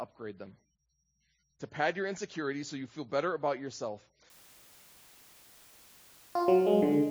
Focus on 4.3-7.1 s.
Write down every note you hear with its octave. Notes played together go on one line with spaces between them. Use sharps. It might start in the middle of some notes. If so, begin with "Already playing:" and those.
F4
F#3
G#3
D3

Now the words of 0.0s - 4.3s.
upgrade them, to pad your insecurities so you feel better about yourself.